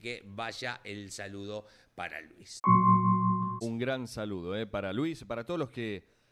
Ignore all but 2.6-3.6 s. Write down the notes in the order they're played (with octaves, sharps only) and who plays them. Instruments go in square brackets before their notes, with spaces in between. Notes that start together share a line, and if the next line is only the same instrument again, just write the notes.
[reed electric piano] A#2 F#3 C6 C#6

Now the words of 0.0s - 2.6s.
que vaya el saludo para Luis.